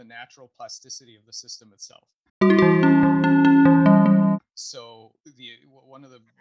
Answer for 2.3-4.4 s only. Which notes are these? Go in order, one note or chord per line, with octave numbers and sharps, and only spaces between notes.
G3 F#4
E4
E3 F#4
C#4
E3
C#4
C#4
E3
G3
G3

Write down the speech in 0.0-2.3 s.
natural plasticity of the system itself.